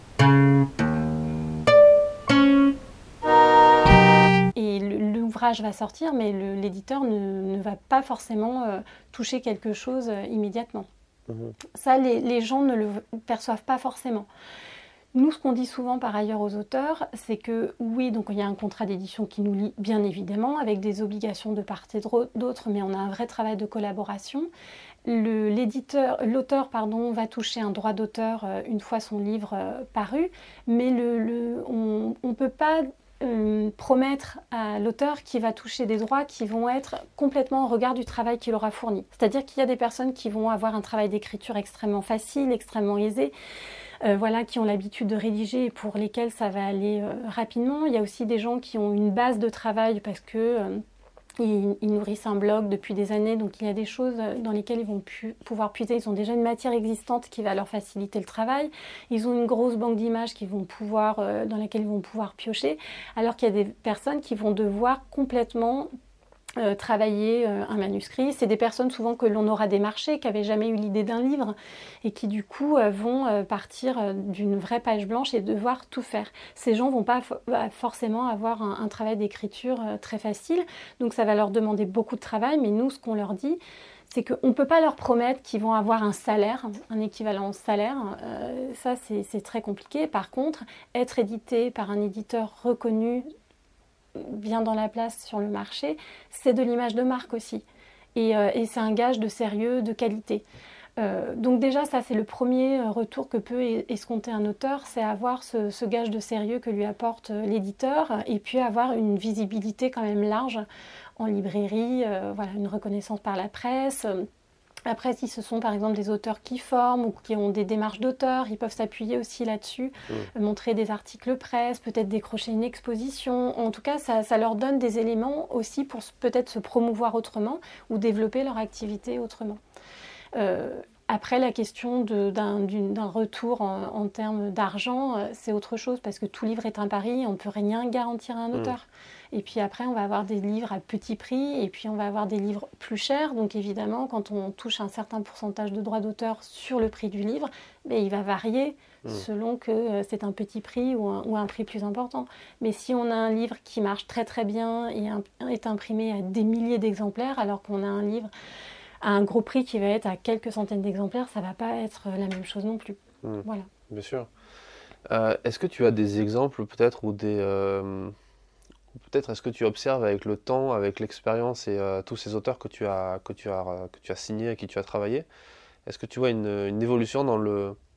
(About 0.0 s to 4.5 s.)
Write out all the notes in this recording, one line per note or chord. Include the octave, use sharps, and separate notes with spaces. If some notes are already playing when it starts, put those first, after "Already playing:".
C#3
D#2
D5
C#4
B2 D#4 A#4
C3 F#3 G4